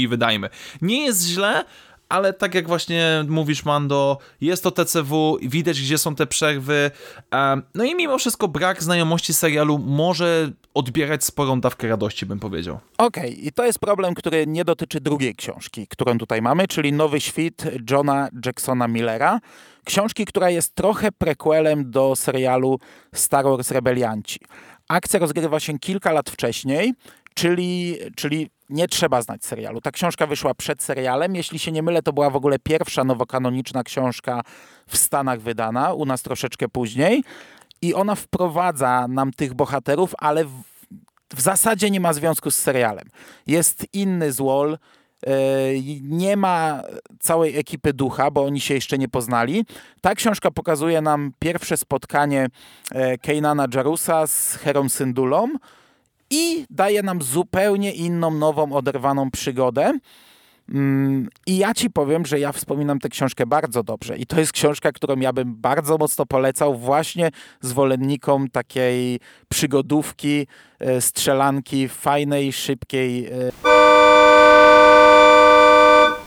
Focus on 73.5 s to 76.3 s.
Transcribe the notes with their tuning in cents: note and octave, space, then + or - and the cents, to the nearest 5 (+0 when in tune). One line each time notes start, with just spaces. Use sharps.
D#4 -45 B4 +15 D6 +0